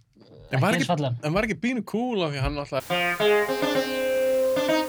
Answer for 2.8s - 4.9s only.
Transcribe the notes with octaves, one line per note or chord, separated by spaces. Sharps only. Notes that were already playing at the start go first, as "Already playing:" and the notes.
F3
G#3
C4
D4
C4
D4
D#4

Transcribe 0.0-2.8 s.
En var ekki ekki, fallegan en var ekki bínu cool af því að hann alltaf